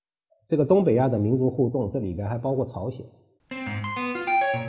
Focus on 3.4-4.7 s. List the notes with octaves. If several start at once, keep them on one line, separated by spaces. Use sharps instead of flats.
C4
G#2
C6
B3
F4
G5
C#5
A#2